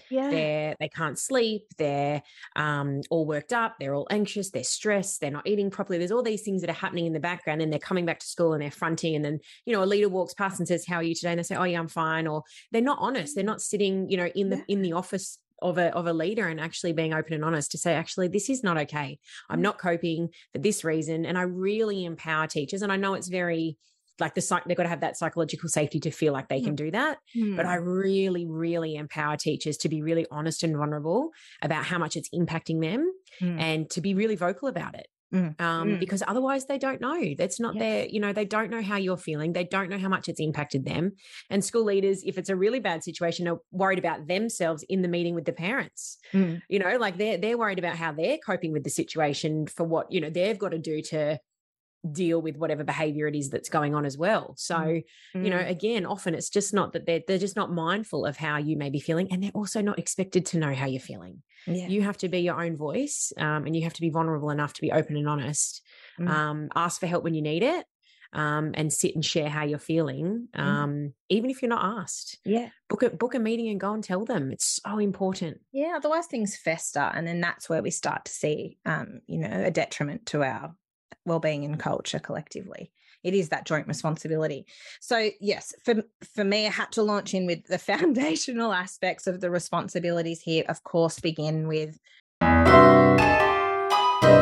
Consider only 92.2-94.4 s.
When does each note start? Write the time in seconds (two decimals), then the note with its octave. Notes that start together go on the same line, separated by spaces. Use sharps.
92.41 E2
92.66 G2 C3 F#4 C5 E5 C6
93.18 A4 D#5 G#5 A5 E7
93.40 F4 G4
93.90 G#5 B5 D#6
94.22 C2 G2 G3 C5 D#5 E5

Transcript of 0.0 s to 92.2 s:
Yeah. They're, they can't sleep. They're um, all worked up. They're all anxious. They're stressed. They're not eating properly. There's all these things that are happening in the background and they're coming back to school and they're fronting. And then, you know, a leader walks past and says, how are you today? And they say, oh yeah, I'm fine. Or they're not honest. They're not sitting, you know, in the, yeah. in the office of a of a leader and actually being open and honest to say actually this is not okay i'm not coping for this reason and i really empower teachers and i know it's very like the psych, they've got to have that psychological safety to feel like they mm. can do that. Mm. But I really, really empower teachers to be really honest and vulnerable about how much it's impacting them mm. and to be really vocal about it. Mm. Um, mm. because otherwise they don't know. That's not yes. their, you know, they don't know how you're feeling. They don't know how much it's impacted them. And school leaders, if it's a really bad situation, are worried about themselves in the meeting with the parents. Mm. You know, like they're they're worried about how they're coping with the situation for what, you know, they've got to do to deal with whatever behavior it is that's going on as well. So, mm. you know, mm. again, often it's just not that they're they're just not mindful of how you may be feeling, and they're also not expected to know how you're feeling. Yeah. You have to be your own voice, um, and you have to be vulnerable enough to be open and honest. Mm. Um, ask for help when you need it. Um, and sit and share how you're feeling, mm. um, even if you're not asked. Yeah, book a book a meeting and go and tell them. It's so important. Yeah, otherwise things fester, and then that's where we start to see, um, you know, a detriment to our well-being and culture collectively. It is that joint responsibility. So yes for for me i had to launch in with the foundational aspects of the responsibilities here of course begin with